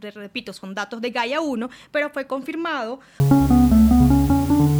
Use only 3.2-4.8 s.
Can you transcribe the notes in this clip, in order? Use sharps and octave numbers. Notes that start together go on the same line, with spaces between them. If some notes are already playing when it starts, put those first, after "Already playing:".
Already playing: C#3
C#4
C#2
B3
C#2 A3
B3
C#3
C#4
E2 C#4
D4
D3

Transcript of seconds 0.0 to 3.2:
repito, son datos de Gaia 1, pero fue confirmado